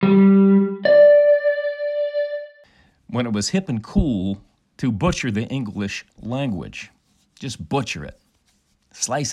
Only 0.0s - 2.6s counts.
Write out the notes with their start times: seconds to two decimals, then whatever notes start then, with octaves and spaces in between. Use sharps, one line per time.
0.03 G3
0.85 D5